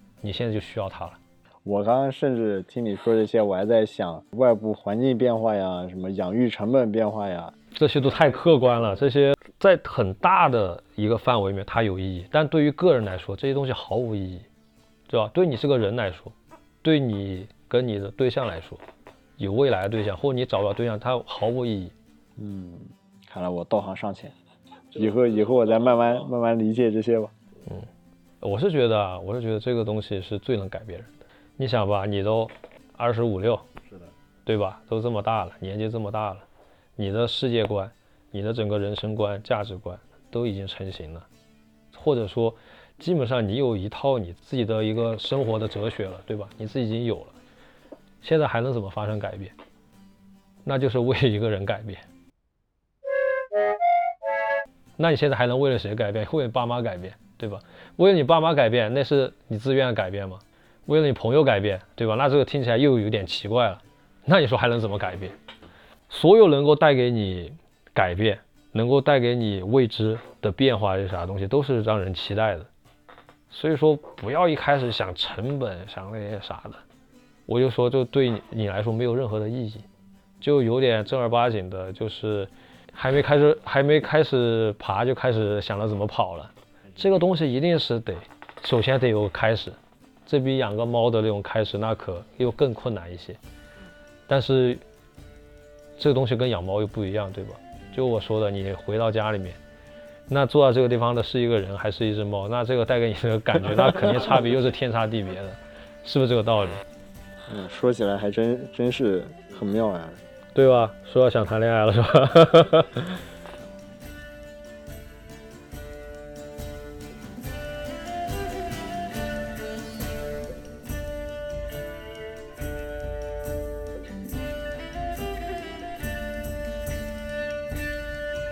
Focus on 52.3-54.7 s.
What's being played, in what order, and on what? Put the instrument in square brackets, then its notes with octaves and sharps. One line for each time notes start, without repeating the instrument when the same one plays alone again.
[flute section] C5 C#5
G#4 D#5 F#5
F5 F#5
C#5 E5 A5